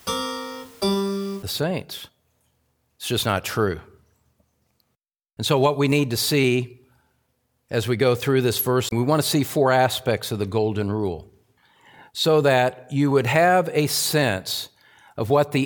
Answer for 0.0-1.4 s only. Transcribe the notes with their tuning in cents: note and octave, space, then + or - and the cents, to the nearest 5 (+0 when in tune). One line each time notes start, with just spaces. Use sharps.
C4 -20 A#4 +0 D6 -10
G3 +10 D6 +0